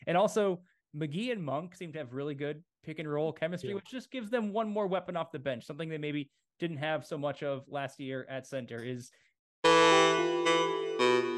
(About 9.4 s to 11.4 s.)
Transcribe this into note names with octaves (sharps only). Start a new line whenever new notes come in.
E3 A4
A4
G4
F4
E3
B2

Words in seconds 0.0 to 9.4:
And also McGee and Monk seem to have really good pick and roll chemistry, yeah. which just gives them one more weapon off the bench, something they maybe didn't have so much of last year at center is